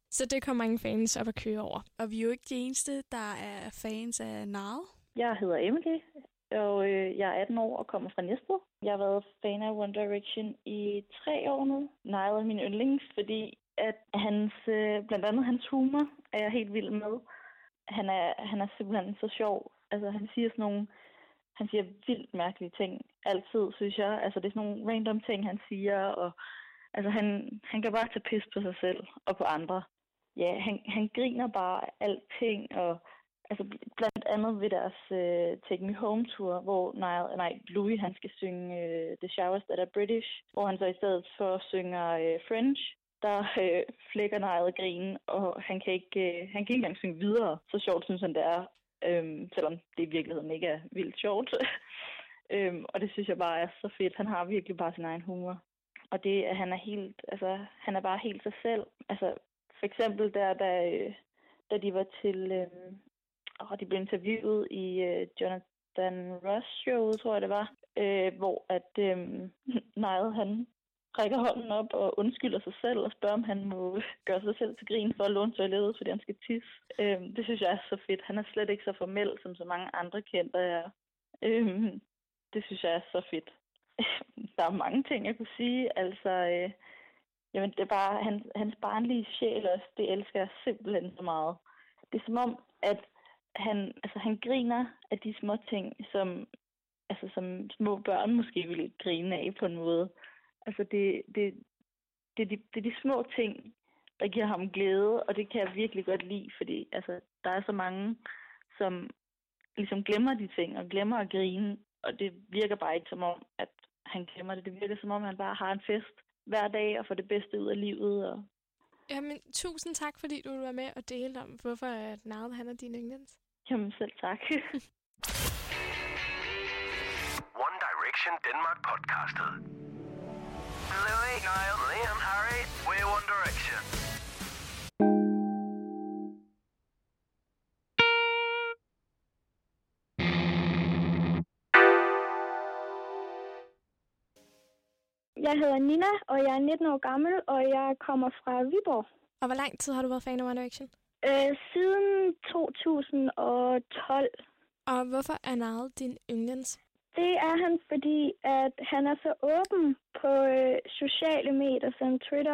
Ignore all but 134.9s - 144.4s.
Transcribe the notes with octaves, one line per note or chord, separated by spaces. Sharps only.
G#3 D#4 F4 G5
A#4
E2 F3
F4 G4 B4 D#5 F#5 A5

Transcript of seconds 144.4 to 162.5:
Jeg hedder Nina, og jeg er 19 år gammel, og jeg kommer fra Viborg. Og hvor lang tid har du været fan af One Direction? Øh, siden 2012. Og hvorfor er Niall din yndlings? Det er han, fordi at han er så åben på øh, sociale medier som Twitter